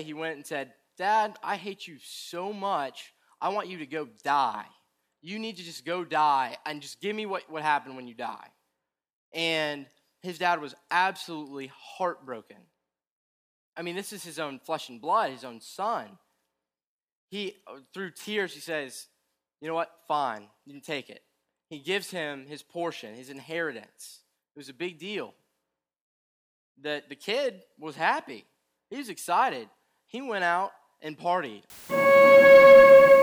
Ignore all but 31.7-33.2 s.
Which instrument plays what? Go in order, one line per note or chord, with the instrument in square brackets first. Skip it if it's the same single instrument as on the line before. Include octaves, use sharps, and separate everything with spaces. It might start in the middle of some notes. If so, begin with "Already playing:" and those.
[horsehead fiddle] C#5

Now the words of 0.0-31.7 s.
he went and said, Dad, I hate you so much, I want you to go die. You need to just go die and just give me what, what happened when you die. And his dad was absolutely heartbroken. I mean, this is his own flesh and blood, his own son. He, through tears, he says, You know what? Fine, you can take it. He gives him his portion, his inheritance. It was a big deal. That the kid was happy. He was excited. He went out and partied